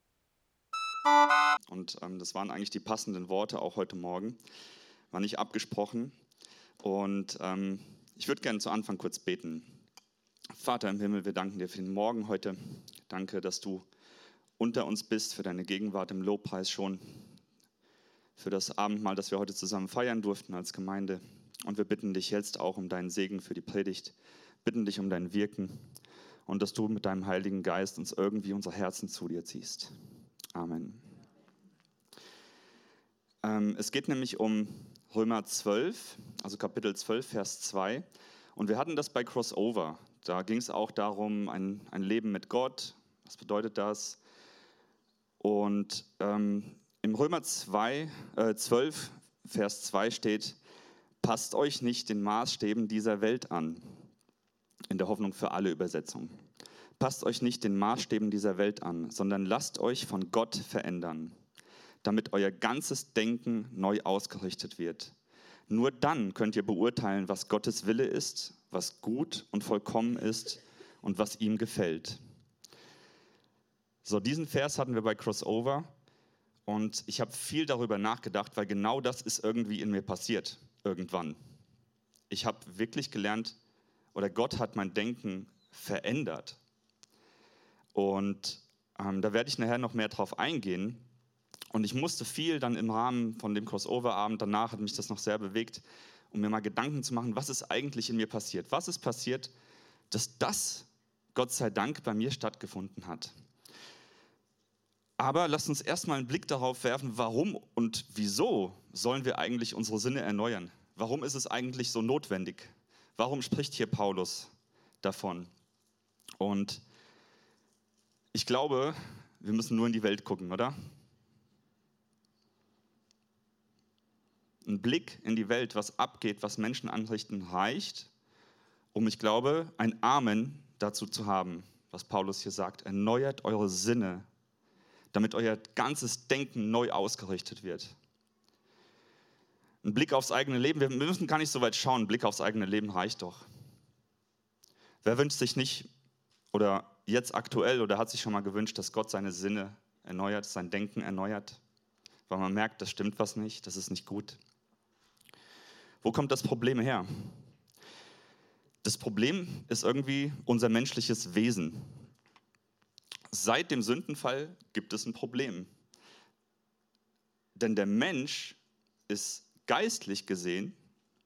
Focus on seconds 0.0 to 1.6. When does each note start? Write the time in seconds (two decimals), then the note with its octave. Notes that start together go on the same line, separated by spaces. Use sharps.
0.73 E6
1.05 D4 B5 D6
1.30 F#5 C6 D#6 E6